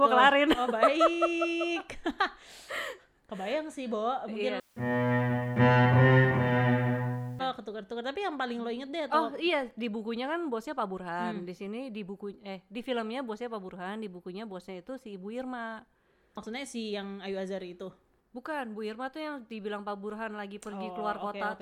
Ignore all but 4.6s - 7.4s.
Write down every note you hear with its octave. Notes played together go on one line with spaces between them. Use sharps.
B2
B2
C3
B2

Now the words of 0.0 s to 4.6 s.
gue kelarin. Oh baik. Kebayang sih, Bo. Mungkin Iya.